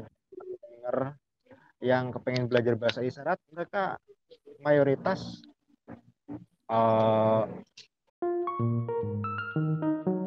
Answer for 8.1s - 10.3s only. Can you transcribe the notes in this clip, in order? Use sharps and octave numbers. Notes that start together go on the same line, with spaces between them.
F4
C#6
A#2
A#4
G#2
E6
F6
D#3
D#4
F#3